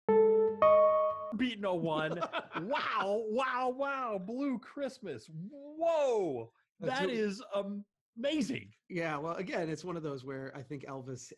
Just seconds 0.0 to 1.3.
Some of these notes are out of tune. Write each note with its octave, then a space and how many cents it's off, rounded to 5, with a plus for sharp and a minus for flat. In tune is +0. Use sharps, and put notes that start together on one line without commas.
G#3 -30 A4 +0
D#5 +0 C#6 +0